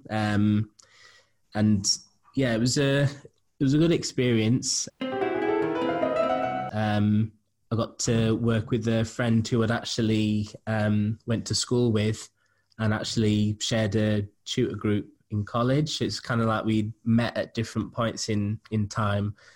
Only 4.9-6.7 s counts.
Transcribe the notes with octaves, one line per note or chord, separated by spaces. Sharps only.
C4
G4
E4 F#4
G#4
E4
A4
D#3 A#4
B4
C4
F5
C4 D#5
E5
C4
F#5
C2 F#5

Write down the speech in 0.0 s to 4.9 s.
Um, and yeah, it was a it was a good experience.